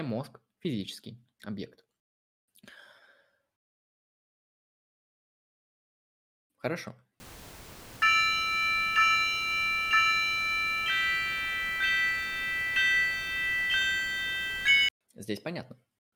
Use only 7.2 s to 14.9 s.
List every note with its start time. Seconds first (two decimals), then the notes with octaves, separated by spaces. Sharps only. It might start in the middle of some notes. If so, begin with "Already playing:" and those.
8.02 E6 A6 D7 F7
8.96 E6 A6 D7 F7
9.91 E6 A6 D7 F7
10.86 G6 B6 E7 G7
11.80 G6 B6 E7 G7
12.76 G6 B6 E7 G7
13.70 G6 B6 E7 G7
14.66 G#6 C#7 F#7